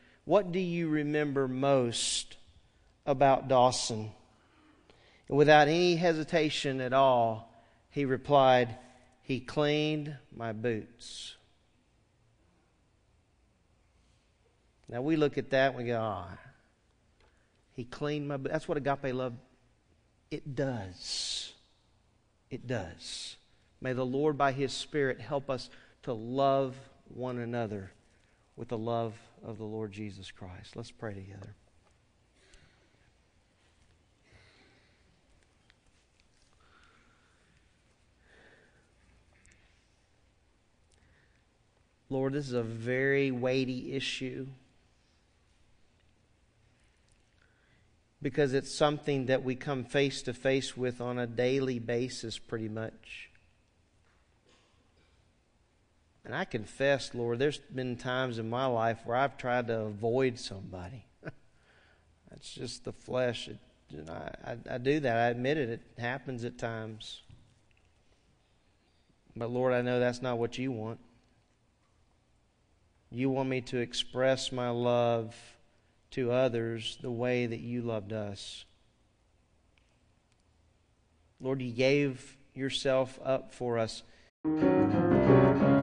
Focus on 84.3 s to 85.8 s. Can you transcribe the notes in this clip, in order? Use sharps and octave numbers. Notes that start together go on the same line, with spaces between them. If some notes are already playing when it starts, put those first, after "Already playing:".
D#3
F#3 C#4
G#2
F3 C4 F4
C2
C3 F#3 C#4 G#4
F#2
C#3 G#3 C#4